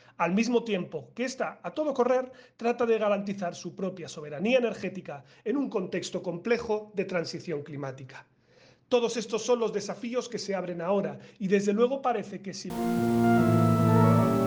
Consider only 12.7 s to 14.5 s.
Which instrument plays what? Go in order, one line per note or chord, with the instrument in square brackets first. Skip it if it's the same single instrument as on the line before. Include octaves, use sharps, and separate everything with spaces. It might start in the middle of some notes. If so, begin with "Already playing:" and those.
Already playing: [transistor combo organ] F3 A#3
F4
A#2 F3 A#3
F5
A2 E3 A#3 E5
A2 E3 A#3
A4
A#4
C#5
D5
A#2 G3 C#4 E5